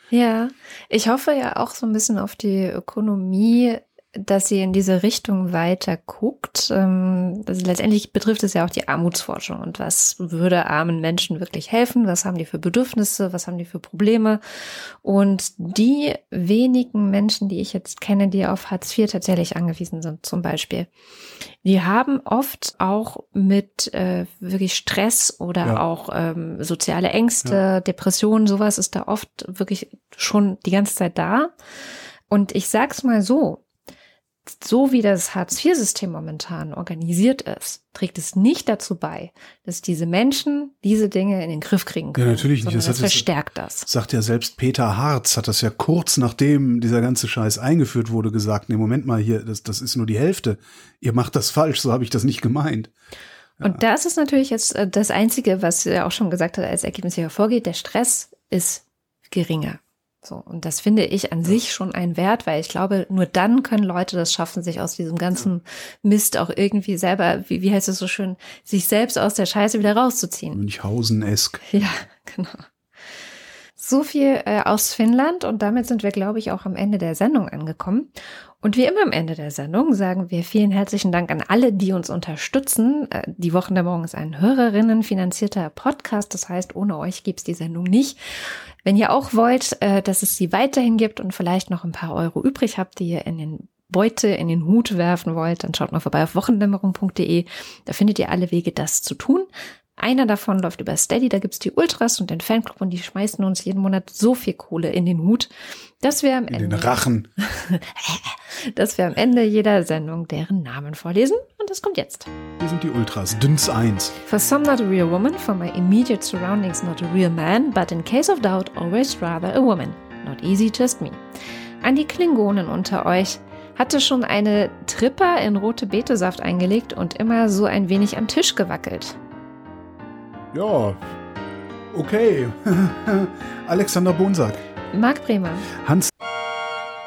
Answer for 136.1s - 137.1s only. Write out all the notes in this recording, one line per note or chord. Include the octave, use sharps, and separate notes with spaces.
A#4 D#5 F5 G5 C#6 F6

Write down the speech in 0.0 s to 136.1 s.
Ja, ich hoffe ja auch so ein bisschen auf die Ökonomie dass sie in diese Richtung weiter guckt. Also letztendlich betrifft es ja auch die Armutsforschung und was würde armen Menschen wirklich helfen? Was haben die für Bedürfnisse? Was haben die für Probleme? Und die wenigen Menschen, die ich jetzt kenne, die auf Hartz IV tatsächlich angewiesen sind, zum Beispiel, die haben oft auch mit äh, wirklich Stress oder ja. auch ähm, soziale Ängste, ja. Depressionen, sowas ist da oft wirklich schon die ganze Zeit da. Und ich sag's mal so, so wie das Hartz-IV-System momentan organisiert ist, trägt es nicht dazu bei, dass diese Menschen diese Dinge in den Griff kriegen können. Ja, natürlich nicht. Das, das verstärkt das. Sagt ja selbst Peter Harz, hat das ja kurz nachdem dieser ganze Scheiß eingeführt wurde, gesagt, nee, Moment mal hier, das, das ist nur die Hälfte. Ihr macht das falsch, so habe ich das nicht gemeint. Ja. Und das ist natürlich jetzt äh, das Einzige, was er auch schon gesagt hat, als Ergebnis hier hervorgeht. Der Stress ist geringer. So, und das finde ich an sich schon ein Wert, weil ich glaube, nur dann können Leute das schaffen, sich aus diesem ganzen Mist auch irgendwie selber, wie, wie heißt es so schön, sich selbst aus der Scheiße wieder rauszuziehen. Münchhausen-esk. Ja, genau. So viel äh, aus Finnland und damit sind wir, glaube ich, auch am Ende der Sendung angekommen. Und wie immer am Ende der Sendung sagen wir vielen herzlichen Dank an alle, die uns unterstützen. Äh, die Wochen der Morgen ist ein Hörerinnen-finanzierter Podcast. Das heißt, ohne euch gibt's die Sendung nicht. Wenn ihr auch wollt, äh, dass es sie weiterhin gibt und vielleicht noch ein paar Euro übrig habt, die ihr in den Beute in den Hut werfen wollt, dann schaut mal vorbei auf wochendämmerung.de. Da findet ihr alle Wege, das zu tun. Einer davon läuft über Steady, da gibt's die Ultras und den Fanclub und die schmeißen uns jeden Monat so viel Kohle in den Hut, dass wir am in Ende. Den Rachen. dass wir am Ende jeder Sendung deren Namen vorlesen. Und das kommt jetzt. Wir sind die Ultras, Dünns 1. For some not a real woman, for my immediate surroundings not a real man, but in case of doubt always rather a woman. Not easy, just me. An die Klingonen unter euch hatte schon eine Tripper in rote Betesaft eingelegt und immer so ein wenig am Tisch gewackelt. Ja, okay. Alexander Bonsack. Marc Bremer, Hans